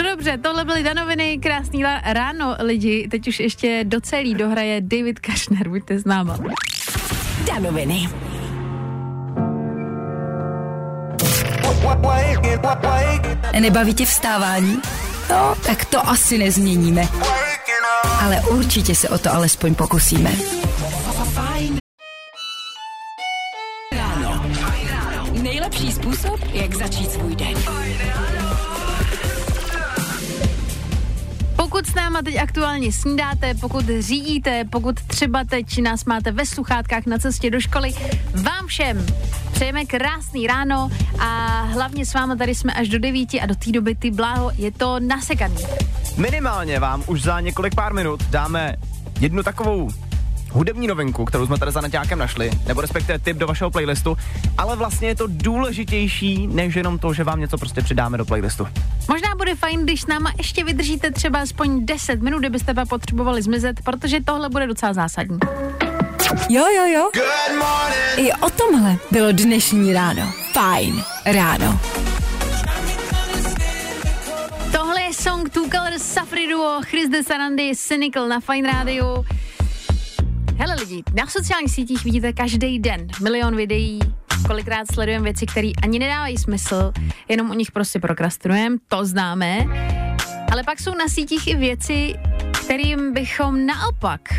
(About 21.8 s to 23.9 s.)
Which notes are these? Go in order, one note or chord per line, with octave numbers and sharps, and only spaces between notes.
D#5
E6 F#6
A5
F#5
A4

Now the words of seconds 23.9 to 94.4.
nejlepší způsob, jak začít svůj den. Pokud s náma teď aktuálně snídáte, pokud řídíte, pokud třeba teď nás máte ve sluchátkách na cestě do školy, vám všem přejeme krásný ráno a hlavně s váma tady jsme až do 9 a do té doby ty bláho je to nasekaný. Minimálně vám už za několik pár minut dáme jednu takovou hudební novinku, kterou jsme tady za Naťákem našli, nebo respektive tip do vašeho playlistu, ale vlastně je to důležitější, než jenom to, že vám něco prostě přidáme do playlistu. Možná bude fajn, když s náma ještě vydržíte třeba aspoň 10 minut, kdybyste pak potřebovali zmizet, protože tohle bude docela zásadní. Jo, jo, jo. I o tomhle bylo dnešní ráno. Fajn ráno. Song Two Colors Safri Duo, Chris de Sarandy, Cynical na Fine Radio. Hele lidi, na sociálních sítích vidíte každý den milion videí, kolikrát sledujeme věci, které ani nedávají smysl, jenom u nich prostě prokrastinujeme, to známe. Ale pak jsou na sítích i věci, kterým bychom naopak